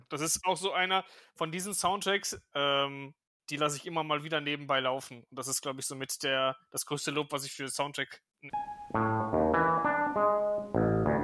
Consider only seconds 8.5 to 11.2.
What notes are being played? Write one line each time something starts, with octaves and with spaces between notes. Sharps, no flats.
G#5
A2
D#2
E3
D4
G#3
A1
D2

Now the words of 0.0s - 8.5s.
das ist auch so einer von diesen Soundtracks, ähm, die lasse ich immer mal wieder nebenbei laufen. Und das ist, glaube ich, somit der, das größte Lob, was ich für Soundtrack im